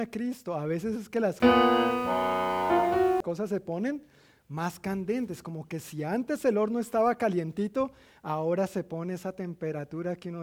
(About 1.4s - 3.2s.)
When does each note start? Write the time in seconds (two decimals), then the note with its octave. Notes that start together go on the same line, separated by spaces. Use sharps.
1.42 A#2 B3
2.06 F#2
2.70 F4
2.92 F#4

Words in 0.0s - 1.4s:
a Cristo, a veces es que las